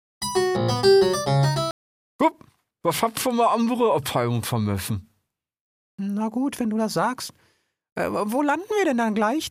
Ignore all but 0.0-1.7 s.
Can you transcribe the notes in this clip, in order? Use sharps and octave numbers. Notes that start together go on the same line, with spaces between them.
B5
F#4
A#1
B3
G4
F#3
D5
C#3
D#4
E4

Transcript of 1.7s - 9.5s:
Guck, was habt für eine andere Abteilung vermessen? Na gut, wenn du das sagst. Äh, wo landen wir denn dann gleich?